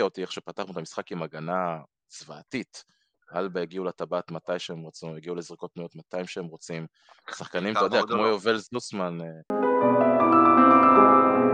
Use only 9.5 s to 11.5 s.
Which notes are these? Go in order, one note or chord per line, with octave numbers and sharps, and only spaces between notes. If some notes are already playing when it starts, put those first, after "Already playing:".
Already playing: G#3 C4 G#4
B4
B2 D5
E5
E4 D6
E6
D6
C4 E6
D6
E6
G#3 D6
B2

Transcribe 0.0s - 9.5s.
אותי איך שפתחנו את המשחק עם הגנה זוועתית. אלבה הגיעו לטבעת מתי שהם רצו, הגיעו לזריקות פנויות מתי שהם רוצים. שחקנים, אתה יודע, כמו. יובל זוסמן, אה,